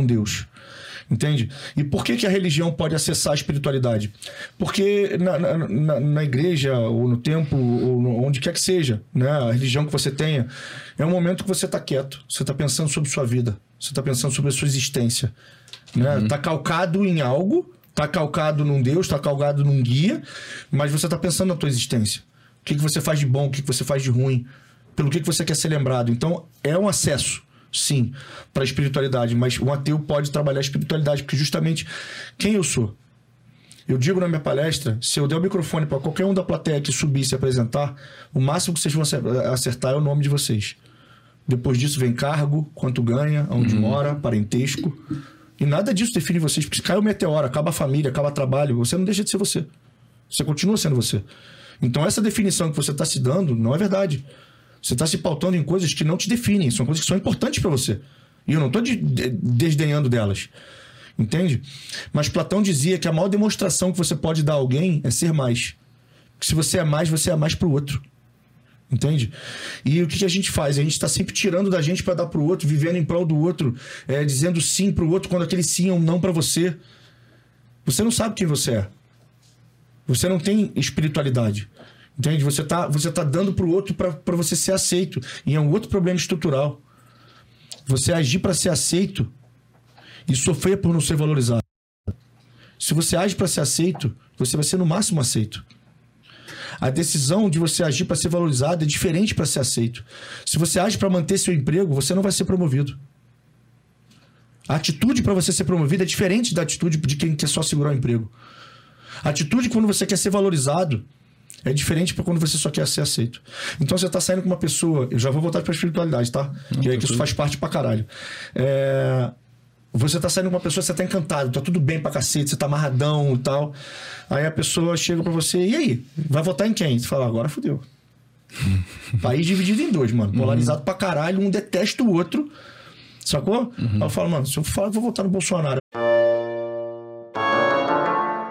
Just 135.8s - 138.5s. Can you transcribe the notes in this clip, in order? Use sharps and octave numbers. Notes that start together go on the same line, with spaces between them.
A#2 D5
A2 C#3 C#5
A#2 D3
C#3 E3
D3 F3
F3 A3